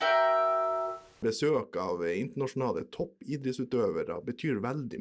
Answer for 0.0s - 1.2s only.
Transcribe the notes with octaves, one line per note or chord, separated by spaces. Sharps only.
F#4 A#4 E5 G5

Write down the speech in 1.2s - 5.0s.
besøk av internasjonale toppidrettsutøvere, betyr veldig